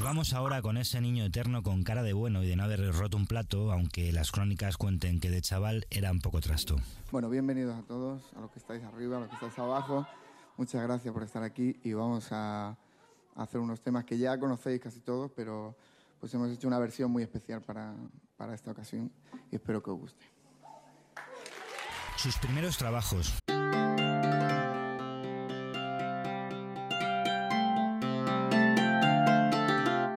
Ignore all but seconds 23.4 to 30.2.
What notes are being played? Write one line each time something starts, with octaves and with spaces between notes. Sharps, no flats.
D3 G4
A3 C5
D3 F5
D3 G4
A4
C5
C3 D5
C3
C3
G3
C3 D5
C3 F5
G3
G3
G3
G3
F5
G3 G5
G3 G5
A3 C6
A3
C3
G3
A3 A5
F3 G5
D3 F5
A3 C5
A3 A4
G4
C3
F4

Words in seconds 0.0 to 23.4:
vamos ahora con ese niño eterno con cara de bueno y de no haber roto un plato, aunque las crónicas cuenten que de chaval era un poco trasto. Bueno, bienvenidos a todos, a los que estáis arriba, a los que estáis abajo. Muchas gracias por estar aquí y vamos a hacer unos temas que ya conocéis casi todos, pero pues hemos hecho una versión muy especial para, para esta ocasión y espero que os guste. Sus primeros trabajos,